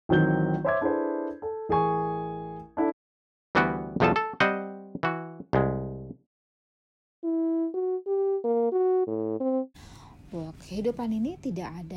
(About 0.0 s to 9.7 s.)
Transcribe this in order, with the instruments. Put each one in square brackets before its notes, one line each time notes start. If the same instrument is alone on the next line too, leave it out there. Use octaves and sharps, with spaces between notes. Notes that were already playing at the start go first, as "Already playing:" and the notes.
[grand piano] A1 D#3 F#3 C4 G6 G7
C5 C#5 E5 C6 D6 G#6
D4 E4 G#4 A4 B4 C5
A4
A1 G#4 A#4 G#5 C#6
D4 E4 A4
[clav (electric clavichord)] D2 E3 G3 B3 F#4 G5
B1 E2 F3 F4 A4 A5
A4
G3 C4 C5 D#5 F#5
E3 F#4
C2 G#3
[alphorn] E4
F#4
G4
A#3
F#4
A2
C4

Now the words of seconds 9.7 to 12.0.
Bahwa kehidupan ini tidak ada